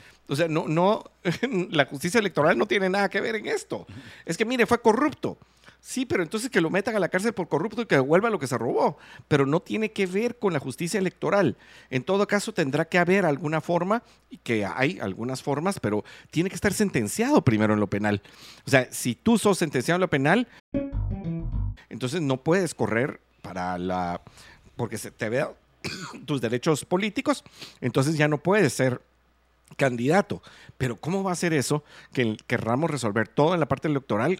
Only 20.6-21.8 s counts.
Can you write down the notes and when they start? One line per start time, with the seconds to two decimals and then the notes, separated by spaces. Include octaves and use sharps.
20.74 C#4
20.92 G1
21.11 G3
21.24 E3
21.39 D#1
21.52 G1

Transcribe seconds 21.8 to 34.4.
entonces no puedes correr para la. porque se te vea tus derechos políticos, entonces ya no puedes ser candidato. Pero ¿cómo va a ser eso que querramos resolver todo en la parte electoral